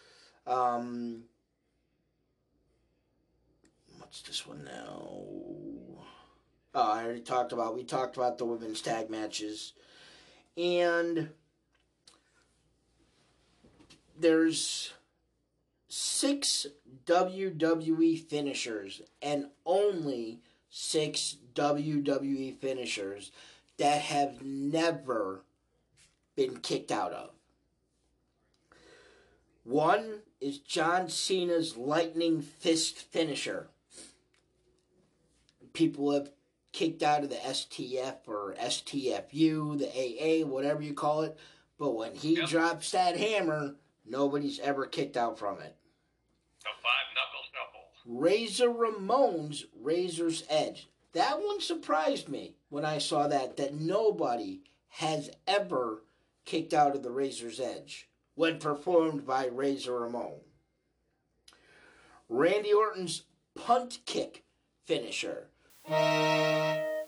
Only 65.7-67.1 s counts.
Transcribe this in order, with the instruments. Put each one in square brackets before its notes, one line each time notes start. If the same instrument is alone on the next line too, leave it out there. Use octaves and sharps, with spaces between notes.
[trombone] D#3 [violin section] D#4 A#4 E5 [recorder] D#5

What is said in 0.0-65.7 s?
Um, what's this one now? Oh, I already talked about. We talked about the women's tag matches, and there's six WWE finishers and only six WWE finishers that have never been kicked out of. One is John Cena's lightning fist finisher. People have kicked out of the STF or STFU, the AA, whatever you call it. But when he yep. drops that hammer, nobody's ever kicked out from it. The five knuckle shuffle. Razor Ramon's Razor's Edge. That one surprised me when I saw that, that nobody has ever kicked out of the Razor's Edge when performed by Razor Ramon. Randy Orton's punt kick finisher.